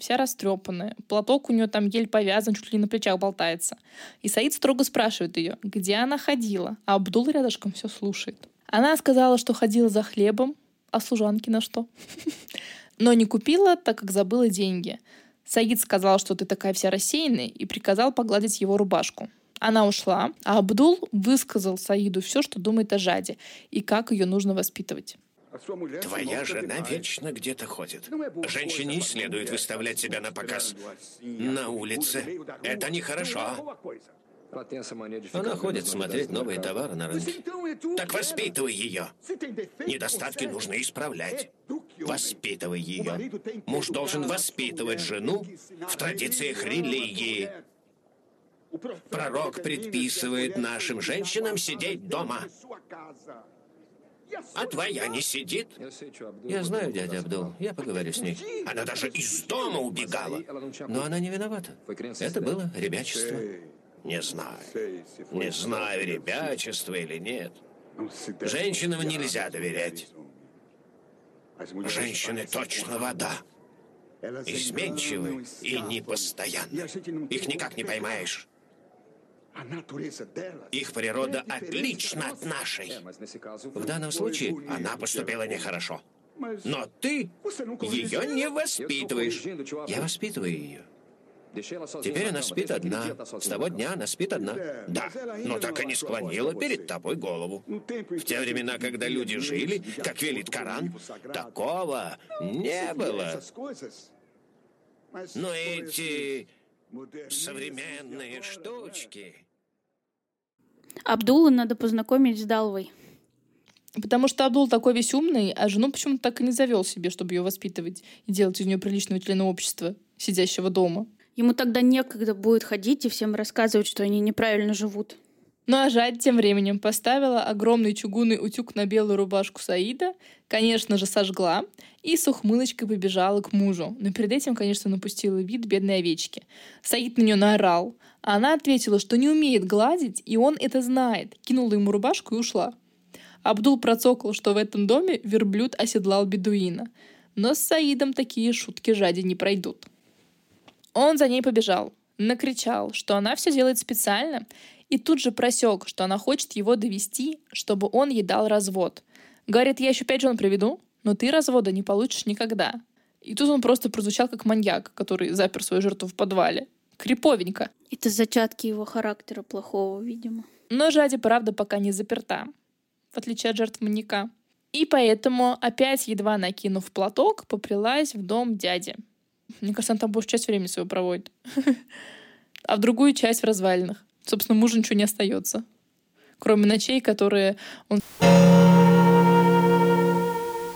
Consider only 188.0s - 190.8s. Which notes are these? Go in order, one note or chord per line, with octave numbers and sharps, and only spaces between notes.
C#3 F3 A#4